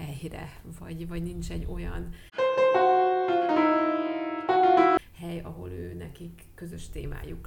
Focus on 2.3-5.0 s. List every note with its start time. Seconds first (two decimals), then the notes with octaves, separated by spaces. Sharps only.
2.38 C5
2.57 C5
2.74 F#4
3.28 F4
3.49 D#4
3.56 E4
4.49 F#4
4.63 F4
4.77 E4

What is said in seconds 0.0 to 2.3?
helyre, vagy, vagy nincs egy olyan